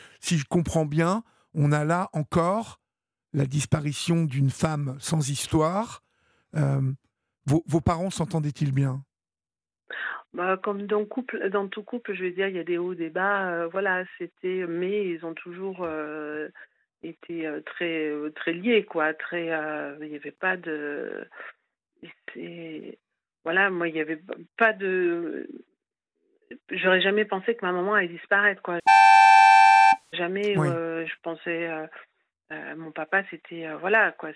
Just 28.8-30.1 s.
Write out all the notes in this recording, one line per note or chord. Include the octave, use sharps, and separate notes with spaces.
G5 A5